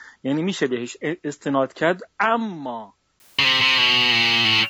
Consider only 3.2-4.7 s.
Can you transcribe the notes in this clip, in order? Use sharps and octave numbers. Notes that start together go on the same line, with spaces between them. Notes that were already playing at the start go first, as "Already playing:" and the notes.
C#3
C3
C3
B2
A#2
A2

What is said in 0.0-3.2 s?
یعنی میشه بهش استناد کرد اما